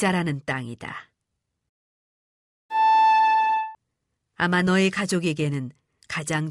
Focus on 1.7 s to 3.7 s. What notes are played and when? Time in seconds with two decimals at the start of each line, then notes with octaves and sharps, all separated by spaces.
2.73 A5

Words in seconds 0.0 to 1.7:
자라는 땅이다.